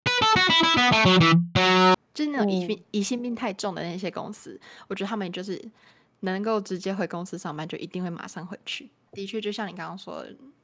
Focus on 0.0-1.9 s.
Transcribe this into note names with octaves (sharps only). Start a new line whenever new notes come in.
B4
A4
F#4
E4
E4
B3
A3
F#3
E3
F#3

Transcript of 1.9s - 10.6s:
就是那种疑病、疑心病太重的那些公司，我觉得他们就是。能够直接回公司上班，就一定会马上回去。的确，就像你刚刚说的，